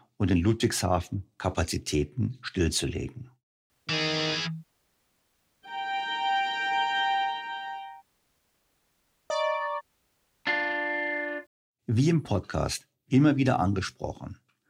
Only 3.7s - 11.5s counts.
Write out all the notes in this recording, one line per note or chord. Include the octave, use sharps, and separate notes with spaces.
D#3 E3 G#4
G5 A#5
D5 D#5 A#5 C#6
D4 F4